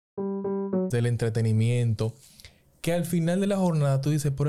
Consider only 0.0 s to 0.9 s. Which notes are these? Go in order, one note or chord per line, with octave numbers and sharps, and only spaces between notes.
G3
G3
F#3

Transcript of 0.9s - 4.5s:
del entretenimiento, que al final de la jornada tú dices, pero